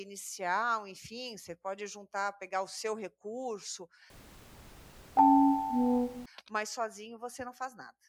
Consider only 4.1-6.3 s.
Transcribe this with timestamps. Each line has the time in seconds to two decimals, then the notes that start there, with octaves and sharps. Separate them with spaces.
5.17 C#4 G5 A5
5.71 B3